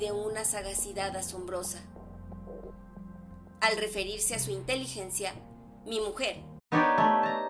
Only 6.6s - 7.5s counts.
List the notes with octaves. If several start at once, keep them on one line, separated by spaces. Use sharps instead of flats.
B3 D#4 G4 C#5 D5
A3
A5 A#5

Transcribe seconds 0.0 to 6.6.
de una sagacidad asombrosa. Al referirse a su inteligencia, mi mujer,